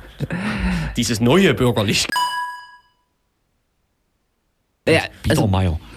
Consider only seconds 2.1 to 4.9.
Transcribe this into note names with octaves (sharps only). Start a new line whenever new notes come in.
B5 G#6